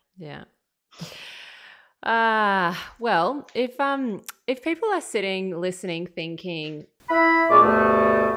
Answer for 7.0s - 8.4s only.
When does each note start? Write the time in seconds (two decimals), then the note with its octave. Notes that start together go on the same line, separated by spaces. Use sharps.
7.10 E4 B5
7.50 A#2 G#3 C#4 D5 D6
7.62 D2 G2 B2 A3